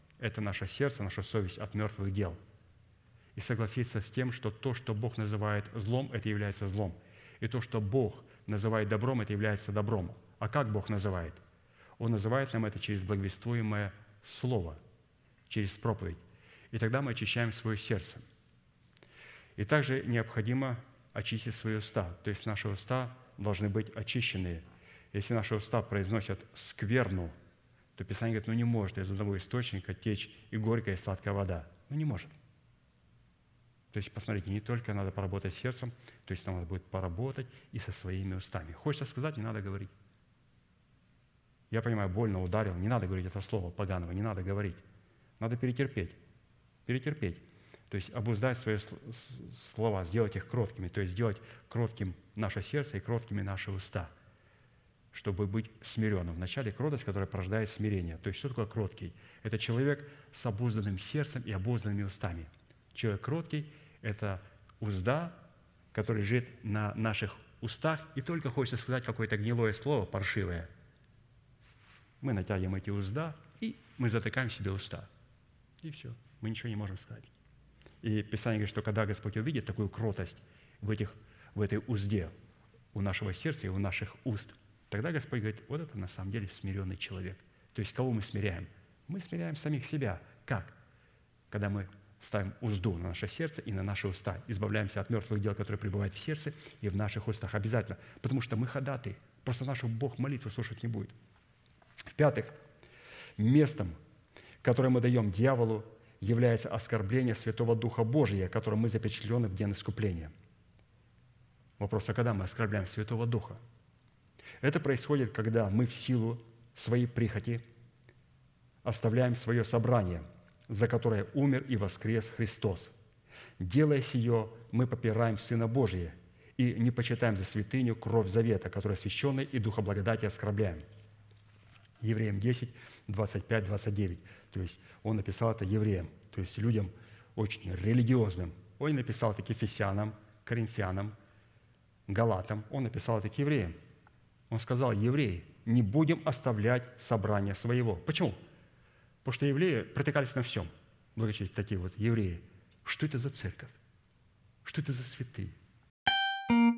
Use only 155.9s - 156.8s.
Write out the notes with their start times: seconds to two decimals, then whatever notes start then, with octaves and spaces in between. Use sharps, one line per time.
156.07 G5
156.50 A#3